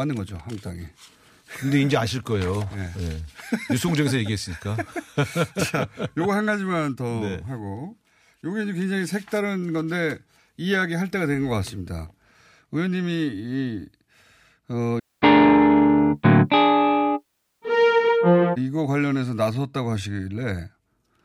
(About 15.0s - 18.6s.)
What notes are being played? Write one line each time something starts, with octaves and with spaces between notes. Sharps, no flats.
D2 D3 D4 G#4 A#4
A2 D3 F#3 A#3
D4 G#4
A#4
F3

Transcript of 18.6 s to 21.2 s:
이거 관련해서 나섰다고 하시길래